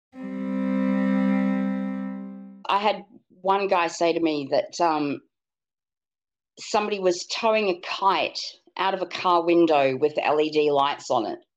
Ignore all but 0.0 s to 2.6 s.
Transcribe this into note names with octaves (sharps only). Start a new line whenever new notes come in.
G3 C4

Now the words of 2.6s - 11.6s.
I had one guy say to me that um, somebody was towing a kite out of a car window with LED lights on it,